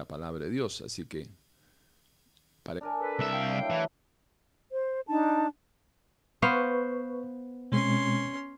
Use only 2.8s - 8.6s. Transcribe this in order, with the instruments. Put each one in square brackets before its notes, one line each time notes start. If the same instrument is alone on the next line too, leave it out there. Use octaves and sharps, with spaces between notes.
[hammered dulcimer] D4 A#4 G#5
[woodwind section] A4 B4
[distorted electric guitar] C2 E5
[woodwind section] F5 G5
[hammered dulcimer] F#3 A3 E4
[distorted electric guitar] E3
[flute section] C5
D4 D#4 A5
[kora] B3 C5 F5 [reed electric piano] B4 C#6
[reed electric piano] B2 G#3 C4 [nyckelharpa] C#4 C6